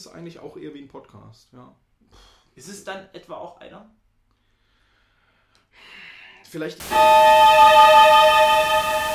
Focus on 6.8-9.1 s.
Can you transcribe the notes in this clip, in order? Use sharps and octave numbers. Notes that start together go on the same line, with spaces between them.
D#5 A5